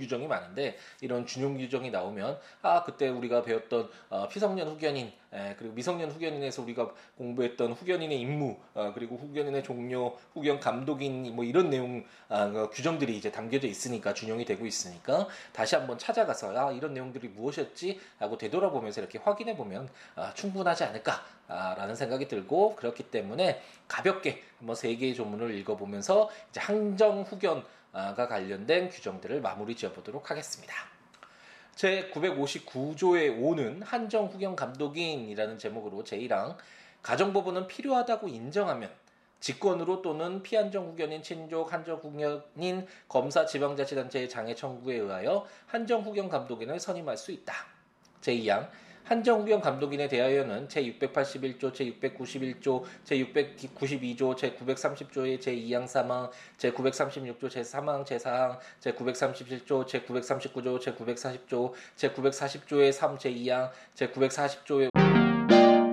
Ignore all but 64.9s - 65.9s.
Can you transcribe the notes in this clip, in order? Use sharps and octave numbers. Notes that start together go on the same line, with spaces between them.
G#1 D#3 F#3 G4
A#3
G#3 A#3 F4 D5 D#5 G5